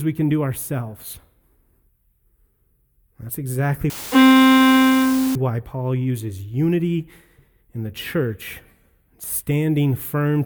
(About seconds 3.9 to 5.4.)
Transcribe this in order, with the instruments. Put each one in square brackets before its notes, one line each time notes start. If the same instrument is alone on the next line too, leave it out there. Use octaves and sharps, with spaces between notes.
[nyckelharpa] C4